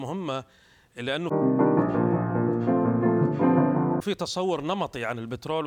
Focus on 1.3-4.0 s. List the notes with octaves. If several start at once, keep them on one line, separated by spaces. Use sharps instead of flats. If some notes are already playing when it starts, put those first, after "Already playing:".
Already playing: D#3 G3 D4
C3
D#3 G3 D4
A#1
A#2 F3
A#1
A#2 F3
A#2
F3 A3 C4 F4
A#2
F3 A3 C4 F4
G1
G2 D3 F3 C4
G1
D3 F3 C4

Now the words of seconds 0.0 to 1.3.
مهمة لأنه